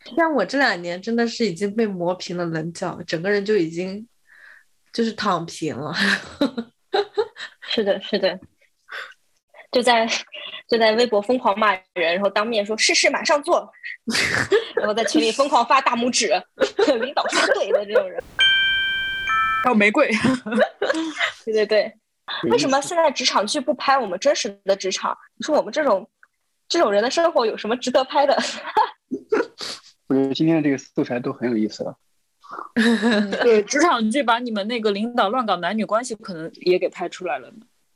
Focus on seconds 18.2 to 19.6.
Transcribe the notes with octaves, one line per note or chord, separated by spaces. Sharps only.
G6 D7 G7
E6 A6 D7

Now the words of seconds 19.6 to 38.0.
还有玫瑰，对对对。为什么现在职场剧不拍我们真实的职场？你说我们这种这种人的生活有什么值得拍的？我觉得今天的这个素材都很有意思了。对，职场剧把你们那个领导乱搞男女关系，可能也给拍出来了呢。